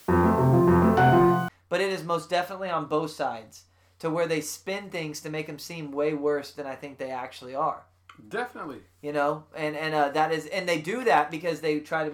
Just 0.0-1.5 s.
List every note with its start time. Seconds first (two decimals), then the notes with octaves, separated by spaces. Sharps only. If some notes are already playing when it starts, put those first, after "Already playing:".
0.08 F2
0.23 A3
0.38 C3
0.52 F3
0.67 F2
0.82 A3
0.97 C3 F#5
1.12 F3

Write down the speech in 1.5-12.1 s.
but it is most definitely on both sides to where they spin things to make them seem way worse than I think they actually are. Definitely. You know, and and uh, that is, and they do that because they try to